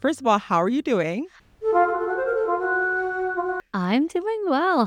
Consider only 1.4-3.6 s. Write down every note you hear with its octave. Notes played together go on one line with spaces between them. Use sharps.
A4
F4
A4
F#4
A4
F#4
C5
A#4
A4
F4
F#4
F4
F#4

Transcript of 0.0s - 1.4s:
First of all, how are you doing?